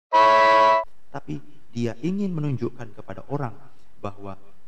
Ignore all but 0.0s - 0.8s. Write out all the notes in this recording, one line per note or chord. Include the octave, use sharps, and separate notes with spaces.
C#5 E5 B5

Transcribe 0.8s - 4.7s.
tapi dia ingin menunjukkan kepada orang bahwa